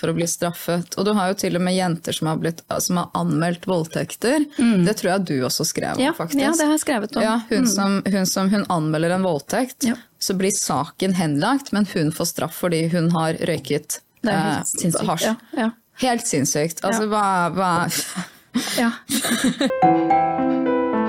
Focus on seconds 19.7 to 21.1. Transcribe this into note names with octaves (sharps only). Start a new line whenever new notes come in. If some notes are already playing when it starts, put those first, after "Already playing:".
Already playing: C5
E3 F#5
E4 G5
C4
B4
A3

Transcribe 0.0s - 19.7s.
for å bli straffet. Og du har jo til og med jenter som har, blitt, som har anmeldt voldtekter. Det tror jeg du også skrev om, Mm. Ja, faktisk. ja, det har jeg skrevet om. Mm. Ja, hun, som, hun som hun anmelder en voldtekt, Ja. så blir saken henlagt, men hun får straff fordi hun har røyket Det eh, hasj. Ja, ja. Helt sinnssykt. Altså, hva, hva Ja.